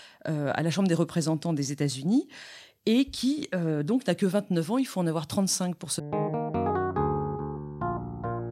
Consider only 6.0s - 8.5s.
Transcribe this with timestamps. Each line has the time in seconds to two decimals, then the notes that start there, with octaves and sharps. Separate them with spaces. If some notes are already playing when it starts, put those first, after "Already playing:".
Already playing: D3
6.13 D#3 G#3
6.34 A#3
6.54 F#2 A#3
6.66 G#4
6.75 F#4
6.96 D2 G#4
7.39 D2
7.81 A#1 F4
8.24 A#2 F4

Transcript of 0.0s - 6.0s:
euh, à la Chambre des représentants des États-Unis et qui euh, donc n'a que 29 ans, il faut en avoir 35 pour se